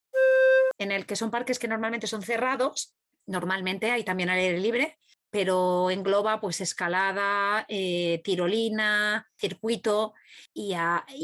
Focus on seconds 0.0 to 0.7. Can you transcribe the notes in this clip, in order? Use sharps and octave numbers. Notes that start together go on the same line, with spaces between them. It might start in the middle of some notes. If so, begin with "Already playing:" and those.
C5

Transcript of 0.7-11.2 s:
En el que son parques que normalmente son cerrados, normalmente hay también al aire libre, pero engloba pues escalada, eh, tirolina, circuito y a,